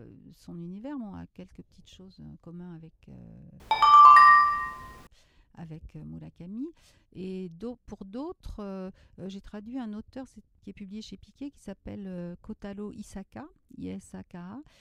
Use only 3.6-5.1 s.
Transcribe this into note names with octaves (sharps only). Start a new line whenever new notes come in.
A5
D6
D6
C6
A#6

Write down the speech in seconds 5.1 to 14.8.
avec euh, Murakami. Et pour d'autres, euh, euh, j'ai traduit un auteur qui est publié chez Piquet qui s'appelle Kotaro Isaka, Isaka,